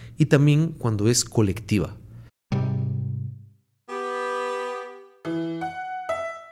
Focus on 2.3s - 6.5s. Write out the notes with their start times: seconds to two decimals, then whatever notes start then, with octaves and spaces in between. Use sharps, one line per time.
2.52 G#2 C3 G3
3.89 B3 G4
5.25 E3
5.61 F#5
6.09 E5